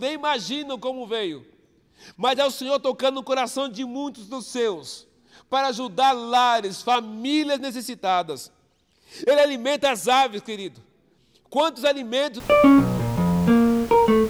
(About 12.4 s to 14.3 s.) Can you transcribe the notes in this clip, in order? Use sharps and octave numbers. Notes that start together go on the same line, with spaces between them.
D5
C#4
B1
A#2
F2
A#3
A#4
A3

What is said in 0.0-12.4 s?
nem imaginam como veio, mas é o Senhor tocando no coração de muitos dos seus para ajudar lares, famílias necessitadas. Ele alimenta as aves, querido. Quantos alimentos,